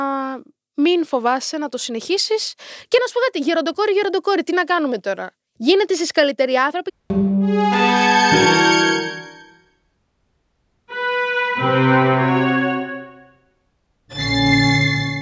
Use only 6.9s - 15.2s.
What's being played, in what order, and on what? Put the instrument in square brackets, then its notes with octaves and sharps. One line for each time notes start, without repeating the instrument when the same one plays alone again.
[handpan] G3
[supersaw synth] G#4
[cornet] B3 [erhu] A5 [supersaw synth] G6 G#6 C#7
[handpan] E3 D4 F#4 [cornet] A#4
[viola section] B4
[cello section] C3 [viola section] C4 G4 B4
[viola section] F#4 C#5
[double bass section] A#1 D3 C#4 [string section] A6 C7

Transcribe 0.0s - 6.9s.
μην φοβάσαι να το συνεχίσεις. Και να σου πω κάτι, γεροντοκόρη, γεροντοκόρη, τι να κάνουμε τώρα; Γίνετε εσείς καλύτεροι άνθρωποι